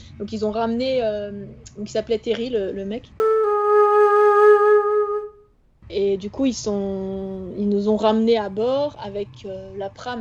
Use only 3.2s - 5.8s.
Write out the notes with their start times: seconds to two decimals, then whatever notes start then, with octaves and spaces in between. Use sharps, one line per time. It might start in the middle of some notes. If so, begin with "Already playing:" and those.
Already playing: A4
3.44 G#4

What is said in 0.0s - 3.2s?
Donc, ils ont ramené, euh, donc il s'appelait Terry, le, mec.